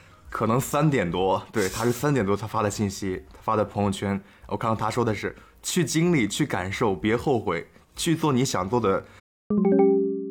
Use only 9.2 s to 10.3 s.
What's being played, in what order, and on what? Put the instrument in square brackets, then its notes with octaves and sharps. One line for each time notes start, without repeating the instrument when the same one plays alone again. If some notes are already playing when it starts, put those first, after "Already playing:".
[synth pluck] G#3
F#3
G4
C#4
G4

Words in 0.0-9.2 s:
可能三点多，对，他是三点多他发的信息，他发在朋友圈，我看到他说的是去经历，去感受，别后悔，去做你想做的，